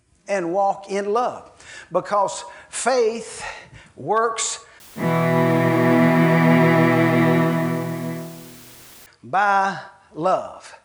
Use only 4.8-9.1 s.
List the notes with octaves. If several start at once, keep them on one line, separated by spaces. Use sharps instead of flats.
B2 E3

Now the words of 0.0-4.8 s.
And walk in love because faith works